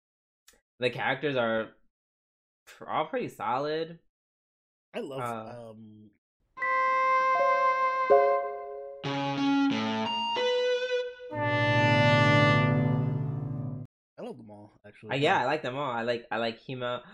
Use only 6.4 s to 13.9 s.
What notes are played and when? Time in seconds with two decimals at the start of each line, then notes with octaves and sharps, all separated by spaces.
6.62 C5 B6
7.35 C#5 F5
8.10 G#4 C#5 F5
9.05 C#3
9.37 C#4
9.71 A2
10.06 A#5
10.37 B4
11.32 A1 B2 D3 D4